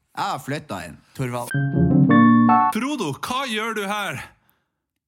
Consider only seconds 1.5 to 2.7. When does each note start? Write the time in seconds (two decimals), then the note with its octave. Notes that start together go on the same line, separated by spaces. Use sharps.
1.51 C#3 G6
1.73 E2 C#3 E3 F3
1.90 D3 F#3 C4 D4
2.09 A#2 A#3 D4 C#6 A6
2.49 F#5 A5 C#6 E6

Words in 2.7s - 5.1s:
Frodo, hva gjør du her?